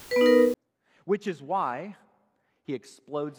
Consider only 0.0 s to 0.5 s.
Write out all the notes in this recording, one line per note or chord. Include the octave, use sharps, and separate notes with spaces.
B3 D#4 A#4 B4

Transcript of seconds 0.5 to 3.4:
Which is why he explodes